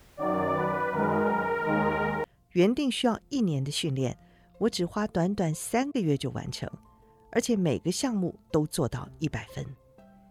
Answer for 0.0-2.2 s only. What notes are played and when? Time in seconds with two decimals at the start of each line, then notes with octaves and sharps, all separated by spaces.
0.17 F#2 D#3 F#3 D5
0.54 B4
0.91 F#2 D#3 G#3 A#4
1.63 D#2 D#3 G#3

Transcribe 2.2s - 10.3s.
原定需要一年的训练，我只花短短三个月就完成，而且每个项目都做到一百分。